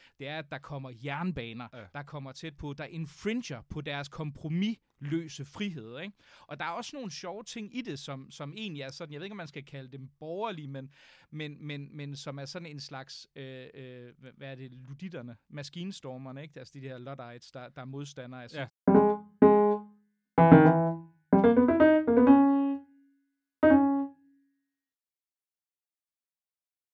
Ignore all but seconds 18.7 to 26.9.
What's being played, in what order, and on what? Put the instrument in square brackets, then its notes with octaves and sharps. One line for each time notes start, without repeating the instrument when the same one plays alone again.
[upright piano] G3
G#3
G#3
E3
D#3
E3
G3
A#3
B3
E4
D#4
A#3
B3
C#4
D#4
C#4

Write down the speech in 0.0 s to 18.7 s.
Det er, at der kommer jernbaner, ja. der kommer tæt på, der infringer på deres kompromis løse frihed. Ikke? Og der er også nogle sjove ting i det, som, som egentlig er sådan, jeg ved ikke, om man skal kalde dem borgerlige, men, men, men, men som er sådan en slags, øh, øh, hvad er det, luditterne, maskinstormerne, ikke? altså de her Luddites, der, der er modstandere af sådan ja.